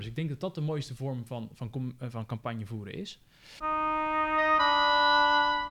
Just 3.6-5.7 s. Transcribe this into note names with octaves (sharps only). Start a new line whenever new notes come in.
D#4
D#5
D4 B5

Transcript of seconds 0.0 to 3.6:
Dus ik denk dat dat de mooiste vorm van, van, eh, van campagne voeren is.